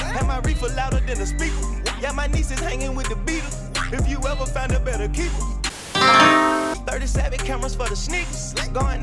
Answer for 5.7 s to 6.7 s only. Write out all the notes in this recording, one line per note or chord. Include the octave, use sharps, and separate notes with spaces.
G4
C4
A#3
A3
D#4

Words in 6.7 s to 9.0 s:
37 cameras for the sneakers. Going